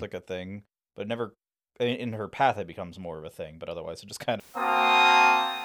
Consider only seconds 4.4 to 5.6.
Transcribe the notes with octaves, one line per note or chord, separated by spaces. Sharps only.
A#3 C4 F#4 F5 A5 D#6